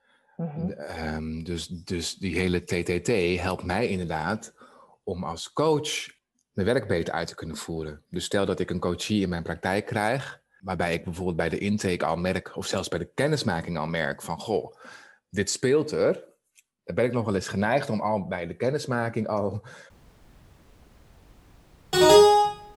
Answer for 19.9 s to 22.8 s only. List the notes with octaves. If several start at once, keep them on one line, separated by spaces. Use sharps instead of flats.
F#4
D#4
G#4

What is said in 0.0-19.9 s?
Mhm. Um, dus, dus die hele TTT helpt mij inderdaad om als coach mijn werk beter uit te kunnen voeren. Dus stel dat ik een coachie in mijn praktijk krijg, waarbij ik bijvoorbeeld bij de intake al merk, of zelfs bij de kennismaking al merk van, goh, dit speelt er. Dan ben ik nog wel eens geneigd om al bij de kennismaking al